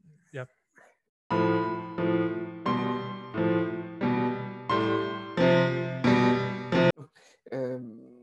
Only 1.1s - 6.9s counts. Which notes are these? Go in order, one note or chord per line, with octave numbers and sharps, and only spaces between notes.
A2 F3 B5
A2 F3
B2 G3 C6
A2 F3
B2 G3
A2 G3 C6
C3 F3
B2 G3
C3 F3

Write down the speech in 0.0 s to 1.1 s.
jah?